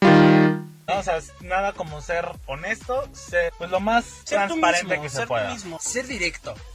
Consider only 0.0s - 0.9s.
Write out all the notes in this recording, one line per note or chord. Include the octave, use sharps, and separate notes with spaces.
D#3 G3 F4